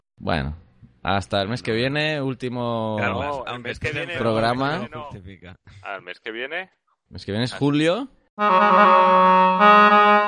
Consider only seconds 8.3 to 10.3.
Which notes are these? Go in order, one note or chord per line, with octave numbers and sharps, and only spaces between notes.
G#3
F#3
G#3
F#3
G#3
F#3
G#3
G#3